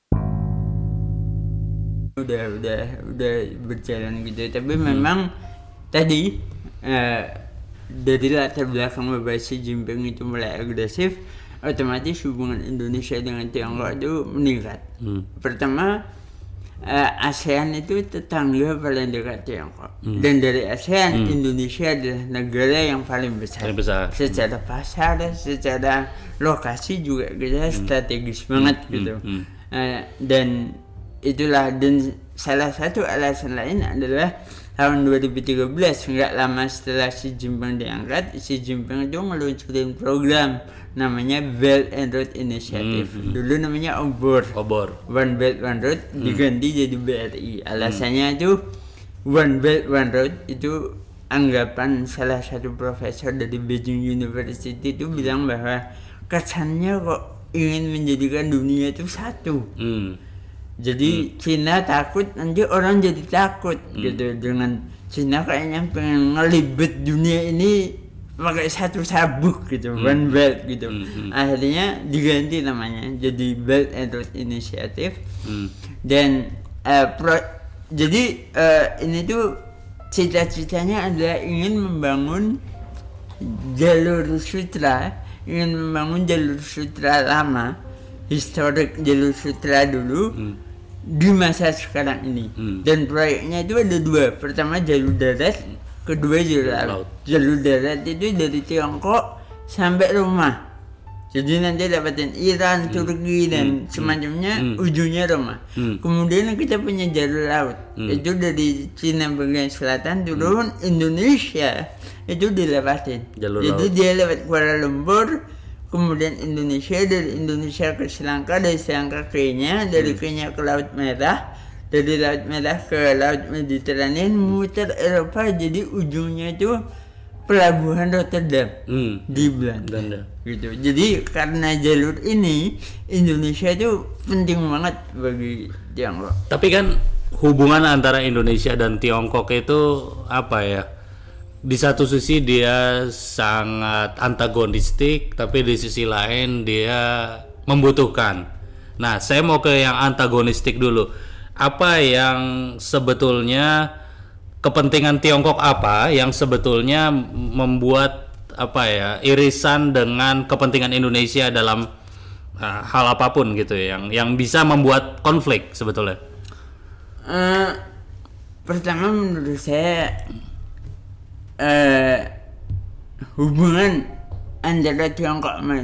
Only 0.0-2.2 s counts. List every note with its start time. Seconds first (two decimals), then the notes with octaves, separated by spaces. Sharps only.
0.11 G#1 F#2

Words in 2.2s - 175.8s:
udah udah udah berjalan gitu. Tapi memang tadi eh, dari latar belakang Bapak Xi Jinping itu mulai agresif otomatis hubungan Indonesia dengan Tiongkok itu meningkat. Hmm. pertama eh, ASEAN itu tetangga paling dekat Tiongkok. Dan dari ASEAN Indonesia adalah negara yang paling besar, Paling besar. secara pasar secara lokasi juga kita strategis banget gitu. Hmm. Eh, dan itulah dan salah satu alasan lain adalah tahun 2013 nggak lama setelah Xi Jinping diangkat Xi Jinping itu ngeluncurin program namanya Belt and Road Initiative Hmm, dulu namanya obor Obor. One Belt One Road Hmm. diganti jadi BRI alasannya itu One Belt One Road itu anggapan salah satu profesor dari Beijing University itu bilang bahwa kesannya kok ingin menjadikan dunia itu satu Hmm. Jadi Cina takut nanti orang jadi takut Hmm. gitu dengan Cina kayaknya pengen ngelibet dunia ini pakai satu sabuk gitu one belt gitu Hmm, hmm. akhirnya diganti namanya jadi Belt and Road Initiative Hmm. dan eh, pro- jadi eh, ini tuh cita-citanya adalah ingin membangun jalur sutra ingin membangun jalur sutra lama historik jalur sutra dulu Hmm. Di masa sekarang ini Hmm. dan proyeknya itu ada dua pertama jalur darat kedua jalur laut jalur darat itu dari Tiongkok sampai Roma jadi nanti dapatin Iran, Turki dan semacamnya Hmm. ujungnya Roma. Hmm. Kemudian kita punya jalur laut, Hmm. itu dari Cina bagian selatan turun Indonesia itu dilewatin. Jalur Jadi laut. dia lewat Kuala Lumpur, kemudian Indonesia dari Indonesia ke Sri Lanka, dari Sri Lanka ke Kenya, dari Kenya ke Laut Merah, dari Laut Merah ke Laut Mediterania, muter Eropa, jadi ujungnya itu pelabuhan Rotterdam Hmm. di Belanda Belanda. gitu. Jadi karena jalur ini Indonesia itu penting banget bagi Tiongkok. Tapi kan hubungan antara Indonesia dan Tiongkok itu apa ya? Di satu sisi dia sangat antagonistik, tapi di sisi lain dia membutuhkan. Nah, saya mau ke yang antagonistik dulu. Apa yang sebetulnya kepentingan Tiongkok apa yang sebetulnya membuat apa ya irisan dengan kepentingan Indonesia dalam uh, hal apa pun gitu ya, yang yang bisa membuat konflik sebetulnya. Eh, pertama menurut saya eh hubungan antara Tiongkok sama